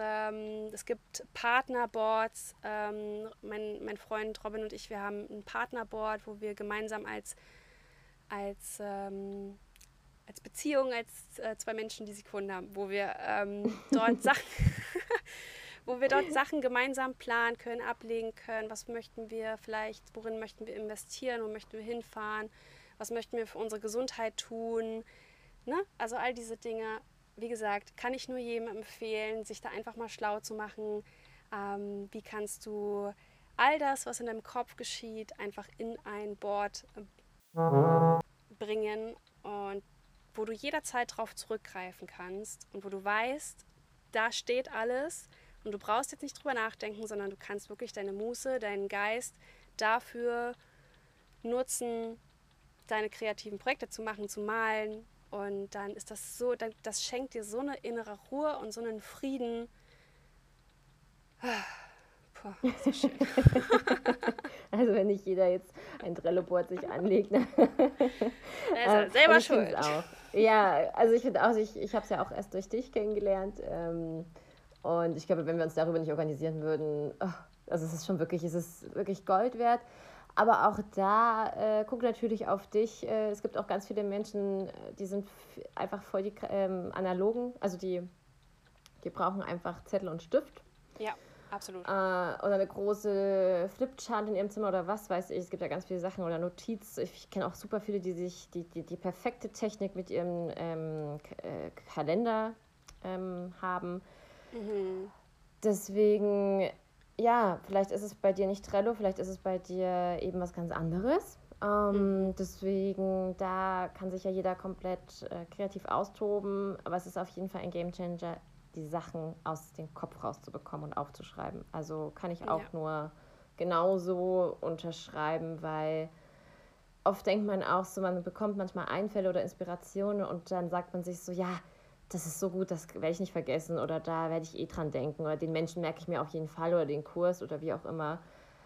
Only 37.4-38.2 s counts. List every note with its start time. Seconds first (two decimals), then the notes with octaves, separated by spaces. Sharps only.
37.56 E3
37.70 C#3
37.85 E3
37.99 E3